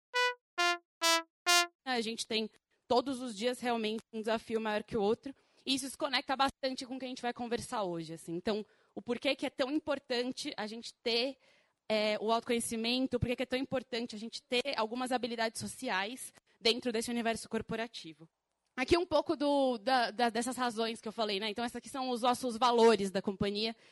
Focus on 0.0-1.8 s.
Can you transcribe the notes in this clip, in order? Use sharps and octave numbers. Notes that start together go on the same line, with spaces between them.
B4
F4
E4
F4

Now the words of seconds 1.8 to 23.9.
A gente tem todos os dias realmente um desafio maior que o outro. E isso se conecta bastante com o que a gente vai conversar hoje. Assim. Então, o porquê que é tão importante a gente ter é, o autoconhecimento, porquê que é tão importante a gente ter algumas habilidades sociais dentro desse universo corporativo. Aqui um pouco do, da, da, dessas razões que eu falei, né? Então, esses aqui são os nossos valores da companhia